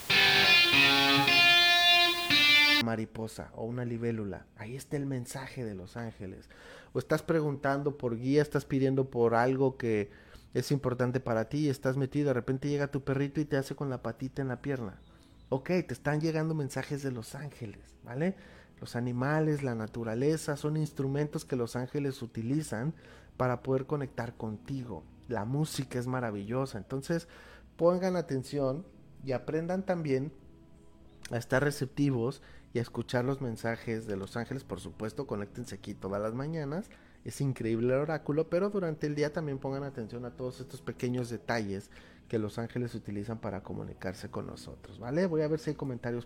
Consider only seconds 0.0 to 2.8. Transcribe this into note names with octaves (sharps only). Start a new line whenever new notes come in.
G3 B3
F4
C#3
F4
D4